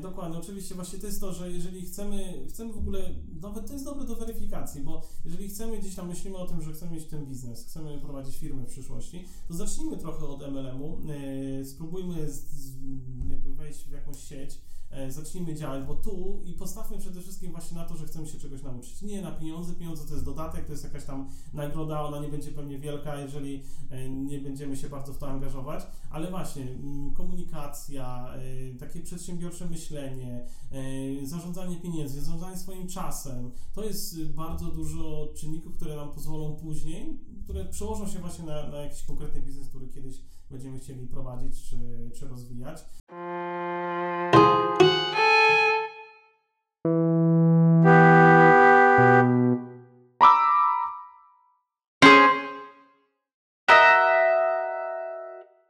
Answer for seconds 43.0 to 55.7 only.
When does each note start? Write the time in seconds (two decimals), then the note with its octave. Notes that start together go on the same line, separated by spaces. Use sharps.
43.14 F3
44.33 C2 G#4 C5
44.80 F#4 F#5
45.14 A4 G#5
46.85 E3
47.84 B3 G4
48.98 B2
50.21 A#5 B5 D6 E6
52.02 C#4 G#4 C5
53.68 F#4 A#4 D#5 E5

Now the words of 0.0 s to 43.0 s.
Dokładnie, dokładnie. Oczywiście właśnie to jest to, że jeżeli chcemy, chcemy w ogóle, nawet to jest dobre do weryfikacji, bo jeżeli chcemy gdzieś tam myślimy o tym, że chcemy mieć ten biznes, chcemy prowadzić firmę w przyszłości, to zacznijmy trochę od MLM-u, e, spróbujmy z, z, jakby wejść w jakąś sieć, E, zacznijmy działać, bo tu i postawmy przede wszystkim właśnie na to, że chcemy się czegoś nauczyć. Nie na pieniądze, pieniądze to jest dodatek, to jest jakaś tam nagroda, ona nie będzie pewnie wielka, jeżeli e, nie będziemy się bardzo w to angażować, ale właśnie mm, komunikacja, e, takie przedsiębiorcze myślenie, zarządzanie pieniędzmi, zarządzanie swoim czasem, to jest bardzo dużo czynników, które nam pozwolą później, które przełożą się właśnie na, na jakiś konkretny biznes, który kiedyś będziemy chcieli prowadzić czy, czy rozwijać.